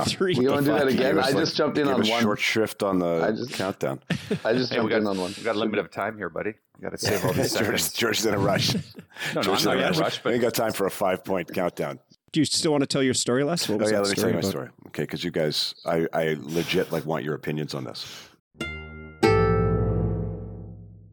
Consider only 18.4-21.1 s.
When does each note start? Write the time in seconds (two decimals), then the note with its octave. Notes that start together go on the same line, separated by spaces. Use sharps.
18.61 D#2 F5
19.23 A#1 G#2 E3 G4 A4